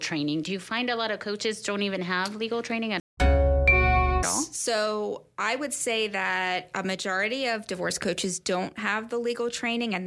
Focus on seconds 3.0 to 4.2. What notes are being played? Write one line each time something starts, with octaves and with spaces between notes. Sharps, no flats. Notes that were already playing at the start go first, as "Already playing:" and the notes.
F1 C#2 C#3 F#5
A#1 F#4 D7